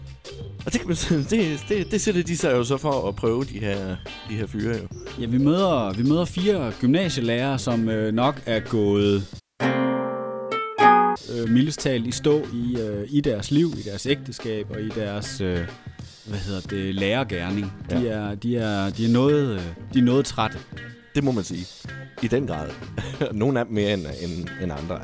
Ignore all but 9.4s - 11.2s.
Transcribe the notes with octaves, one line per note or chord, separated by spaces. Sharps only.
C3 G3 A3 A#3 C4
A4
F#3 B3 D#4 G#4 G5 G#5